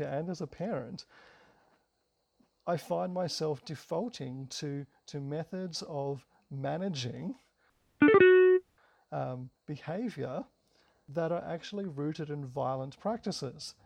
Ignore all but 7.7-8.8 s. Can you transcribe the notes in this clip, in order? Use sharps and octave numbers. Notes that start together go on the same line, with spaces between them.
D4
A4
G4
F#4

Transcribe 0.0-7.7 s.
and as a parent, I find myself defaulting to, to methods of managing